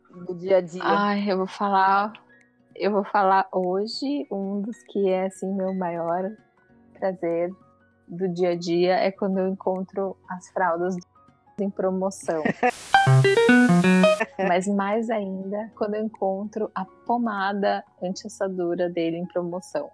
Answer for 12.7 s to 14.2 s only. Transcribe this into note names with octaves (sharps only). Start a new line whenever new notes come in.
G5
C3
G4
A#4
B3
F3
F#3
D#5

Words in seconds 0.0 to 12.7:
do dia a dia? Ai, eu vou falar. Eu vou falar hoje um dos que é assim meu maior prazer do dia a dia é quando eu encontro as fraldas em promoção.